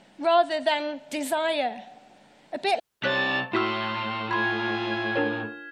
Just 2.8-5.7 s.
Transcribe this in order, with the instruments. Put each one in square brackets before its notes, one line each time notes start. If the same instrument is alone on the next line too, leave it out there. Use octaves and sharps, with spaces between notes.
[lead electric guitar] C3 G3 [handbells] C#5 F#6 B6 [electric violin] A5 A6
[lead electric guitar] A2 [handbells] E4 F#4 E6 [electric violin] C6 [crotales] F6 B6 E7
[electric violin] F4 G#5 [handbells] B5 C6 [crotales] G#6
[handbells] D4 A#4 C#5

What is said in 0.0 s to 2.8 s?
rather than desire. A bit